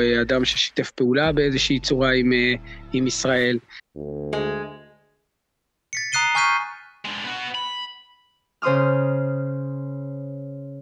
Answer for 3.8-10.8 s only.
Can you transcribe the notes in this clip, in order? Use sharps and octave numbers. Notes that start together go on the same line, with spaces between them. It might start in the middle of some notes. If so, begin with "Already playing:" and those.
D2
G#3
A6 B6 C#7
A#5 D#6 F#6 C7 D#7 G7
G#5 C#6 F6 G6 B6 D#7
G#3 D4
B3 F#4
B5
C#3 C5 C6 D#6 F6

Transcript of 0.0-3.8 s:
אה, אדם ששיתף פעולה באיזושהי צורה עם, אה, עם ישראל,